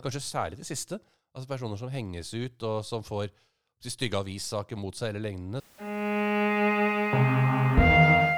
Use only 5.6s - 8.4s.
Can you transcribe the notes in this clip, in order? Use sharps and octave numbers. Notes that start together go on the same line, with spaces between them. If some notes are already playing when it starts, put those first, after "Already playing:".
G#3
C3
E2 D#3 F5